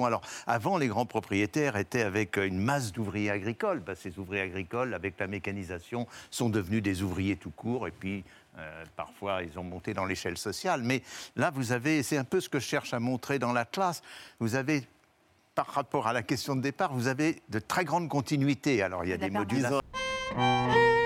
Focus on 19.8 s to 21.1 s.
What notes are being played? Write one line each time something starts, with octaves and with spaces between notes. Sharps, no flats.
C5
B2 G5
A#4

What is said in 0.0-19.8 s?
Alors, avant, les grands propriétaires étaient avec une masse d'ouvriers agricoles. Ben, ces ouvriers agricoles, avec la mécanisation, sont devenus des ouvriers tout court, et puis... euh, parfois, ils ont monté dans l'échelle sociale. Mais là, vous avez, c'est un peu ce que je cherche à montrer dans l'Atlas. Vous avez, par rapport à la question de départ, vous avez de très grandes continuités. Alors, il y a La des modulations.